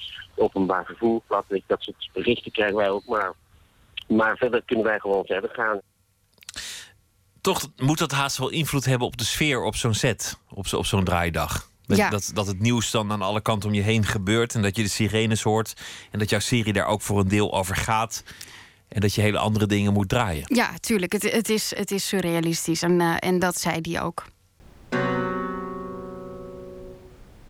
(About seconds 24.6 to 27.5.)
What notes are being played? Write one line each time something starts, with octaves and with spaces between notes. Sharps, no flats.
C3 F#3 B3